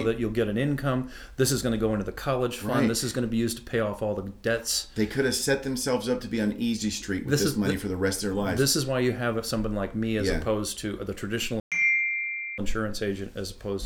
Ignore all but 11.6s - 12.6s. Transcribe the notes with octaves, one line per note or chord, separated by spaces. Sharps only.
C7 D7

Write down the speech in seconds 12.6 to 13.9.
insurance agent as opposed